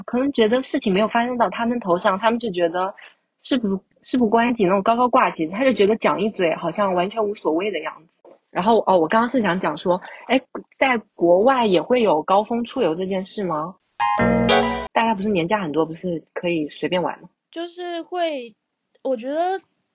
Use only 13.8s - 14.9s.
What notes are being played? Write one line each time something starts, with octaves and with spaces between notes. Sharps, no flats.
G#5 A#5 C6
B1 A#3 D#5
G#4 B4 C#5 E5 F#5 G5
B5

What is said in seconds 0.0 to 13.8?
可能觉得事情没有发生到他们头上，他们就觉得是不。事不关己那种高高挂起，他就觉得讲一嘴好像完全无所谓的样子。然后哦，我刚刚是想讲说，哎，在国外也会有高峰出游这件事吗？